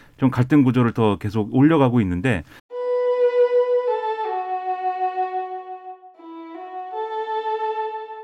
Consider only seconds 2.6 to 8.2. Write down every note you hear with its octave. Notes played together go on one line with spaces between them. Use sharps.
B4
A4
F#4
E4
F#4
A4